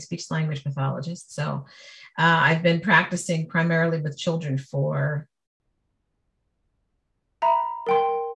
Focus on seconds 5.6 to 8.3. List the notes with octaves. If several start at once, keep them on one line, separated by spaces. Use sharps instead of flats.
E5 A#5 B5
A#4 G5 C6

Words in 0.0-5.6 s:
Speech language pathologist. So uh, I've been practicing primarily with children for